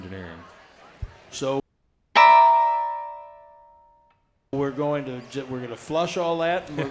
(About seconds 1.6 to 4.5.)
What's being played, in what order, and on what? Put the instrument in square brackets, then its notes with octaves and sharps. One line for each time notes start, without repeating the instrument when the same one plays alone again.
[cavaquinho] D5 E5 A#5 B5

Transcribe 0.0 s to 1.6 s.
engineering. So